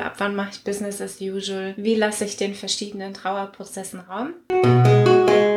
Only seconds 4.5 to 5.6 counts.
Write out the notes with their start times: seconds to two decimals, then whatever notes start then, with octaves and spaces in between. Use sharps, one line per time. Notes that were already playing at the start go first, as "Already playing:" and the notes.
Already playing: F#4
4.63 B2
4.85 G#3
5.06 F#4
5.28 G#3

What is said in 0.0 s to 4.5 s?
Ab wann mache ich Business as usual? Wie lasse ich den verschiedenen Trauerprozessen Raum?